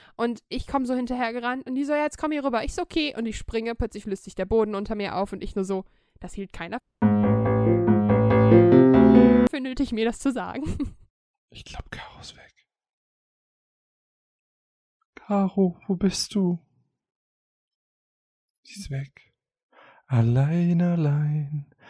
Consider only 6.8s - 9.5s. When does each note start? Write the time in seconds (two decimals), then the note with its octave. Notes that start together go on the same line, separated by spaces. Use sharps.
7.02 G#2
7.23 A1
7.45 A1
7.66 F3
7.87 G#2
8.09 A1
8.30 A1
8.51 F3
8.72 C3
8.94 D2
9.15 B3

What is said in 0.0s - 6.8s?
Und ich komme so hinterhergerannt und die so, ja, jetzt komm hier rüber. Ich so, okay. Und ich springe, plötzlich löst sich der Boden unter mir auf und ich nur so, das hielt keiner